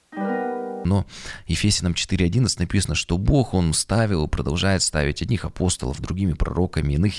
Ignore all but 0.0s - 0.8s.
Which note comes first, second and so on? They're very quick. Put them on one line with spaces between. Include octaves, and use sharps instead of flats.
D#4 G3 B4 A#4 B3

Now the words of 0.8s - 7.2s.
Но Ефесянам 4.11 написано, что Бог, Он ставил и продолжает ставить одних апостолов, другими пророками, иных